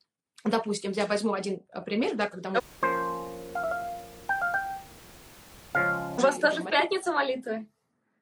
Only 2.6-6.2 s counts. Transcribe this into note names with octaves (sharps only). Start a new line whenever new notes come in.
F3 A#3 C#4 C5
F5
E5
F5
G5
F5
G5
C#3 F3 G#3 C#4 F5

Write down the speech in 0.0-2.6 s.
допустим, я возьму один э, пример, да, когда мы...